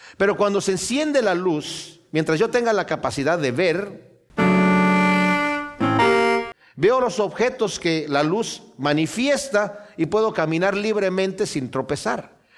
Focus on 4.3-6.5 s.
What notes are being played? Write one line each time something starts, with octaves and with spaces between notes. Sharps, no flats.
C#3 F#3 A3 D4
A2 C4 C#4
A#3 G4 A#5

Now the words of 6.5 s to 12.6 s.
veo los objetos que la luz manifiesta y puedo caminar libremente sin tropezar.